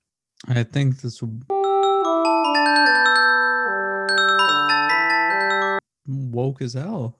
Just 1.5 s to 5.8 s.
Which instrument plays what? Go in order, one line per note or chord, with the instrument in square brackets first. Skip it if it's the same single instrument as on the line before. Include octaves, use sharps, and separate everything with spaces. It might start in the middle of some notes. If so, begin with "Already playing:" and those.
Already playing: [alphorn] G4
[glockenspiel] E6
E6
[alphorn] E4 [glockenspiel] D6
[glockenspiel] A5
[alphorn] D4 [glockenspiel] B5
[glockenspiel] A5 A6
G6
G6
[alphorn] B3 [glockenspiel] A6
[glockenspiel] G6
E6
G6
[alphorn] G3
[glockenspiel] G6
E6
E6
B5
G6
[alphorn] D3 [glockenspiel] E6
[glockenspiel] A5 A6
[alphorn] E3 [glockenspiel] B5 B6
[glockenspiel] A5 A6
[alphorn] G3 [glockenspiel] G6
[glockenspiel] G6
E6
D6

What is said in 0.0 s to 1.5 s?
I think this